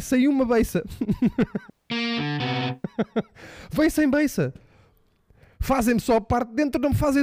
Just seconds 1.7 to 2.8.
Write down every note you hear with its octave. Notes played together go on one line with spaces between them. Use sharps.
A#3
D3
C3 B3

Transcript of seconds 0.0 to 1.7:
sem uma beiça.